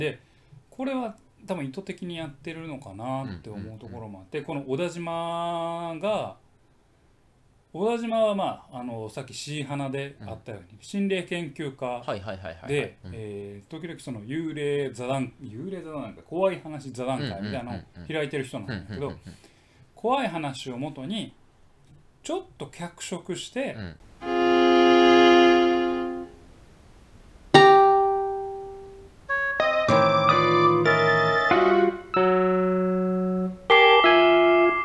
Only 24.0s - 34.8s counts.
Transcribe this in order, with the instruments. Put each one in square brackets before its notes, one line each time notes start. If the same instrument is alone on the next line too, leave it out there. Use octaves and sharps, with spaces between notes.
[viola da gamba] C4 F4 G#4
[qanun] G4 A#5
[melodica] C#5
[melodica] C4 [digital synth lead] D#5
[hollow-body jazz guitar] A2 D#3 E3 [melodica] C4 [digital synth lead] D6
[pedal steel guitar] F4 B4 D#6 [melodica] D5 [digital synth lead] D6
[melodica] C#4 D#5 E5 [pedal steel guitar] A#4 [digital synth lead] A6
[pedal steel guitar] G3 F4 [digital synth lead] F#4
[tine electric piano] F#3 E6
[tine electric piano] G4 [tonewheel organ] A#4 G#5 A5 [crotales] D6 C7 G7
[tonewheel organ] F4 [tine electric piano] E5 G#5